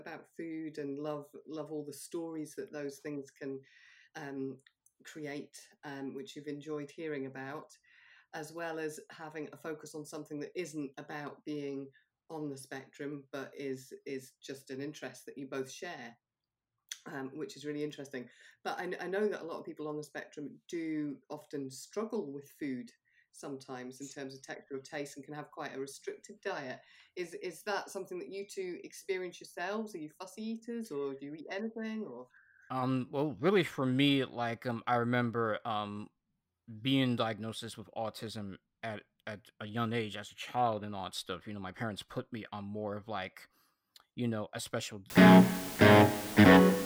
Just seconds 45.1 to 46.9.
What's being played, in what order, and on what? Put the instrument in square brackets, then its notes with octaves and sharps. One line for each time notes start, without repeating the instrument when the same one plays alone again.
[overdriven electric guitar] F#2 [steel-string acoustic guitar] B2 A3 C#4 G#4
[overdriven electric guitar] G#2 [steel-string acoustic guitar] B2 A3 C#4 G#4
[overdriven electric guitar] G#2
[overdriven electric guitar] F#2 [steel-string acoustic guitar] F#3 C#4 G#4 B4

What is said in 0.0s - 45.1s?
about food, and love love all the stories that those things can um, create, um, which you've enjoyed hearing about as well as having a focus on something that isn't about being on the spectrum, but is is just an interest that you both share. Um, which is really interesting. But I, I, know that a lot of people on the spectrum do often struggle with food sometimes in terms of texture or taste and can have quite a restrictive diet. Is is that something that you two experience yourselves? Are you fussy eaters or do you eat anything or? Um, well, really, for me, like um, I remember um, being diagnosed with autism at at a young age as a child and all that stuff, you know, my parents put me on more of like, you know, a special